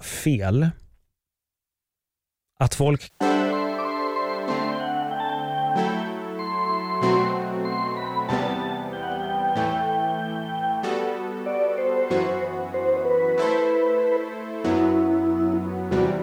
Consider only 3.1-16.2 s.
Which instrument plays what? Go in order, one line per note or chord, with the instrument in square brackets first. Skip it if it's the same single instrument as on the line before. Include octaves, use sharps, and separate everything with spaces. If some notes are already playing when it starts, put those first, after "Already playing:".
[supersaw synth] G3 D4 A4 C5 E5 [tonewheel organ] F#5
[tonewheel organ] C6
D6
C6
C6
[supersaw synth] D3 A3 C4 [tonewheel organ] C6
[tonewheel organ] G5
F#5
G5
A5
G5
[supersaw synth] F#3 A3 E4 A4
[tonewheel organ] C6
[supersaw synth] B2 F#3 A3 C4 F#4
[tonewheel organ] C6
B5
[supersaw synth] E2 C3 G3 B3 [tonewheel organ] A5
[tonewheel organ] G5
F#5
G5
[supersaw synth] A2 E3 A3
G3 B3 F#4 A4
[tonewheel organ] D5
C5
[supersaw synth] F#2 E3 B3 F#4
[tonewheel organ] C5
B4
[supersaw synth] A3 E4 A4 C5
[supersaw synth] F#2 F#3 B3 [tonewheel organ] E4
[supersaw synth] E2 C3 G3 [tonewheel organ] F#4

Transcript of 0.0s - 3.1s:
fel. Att folk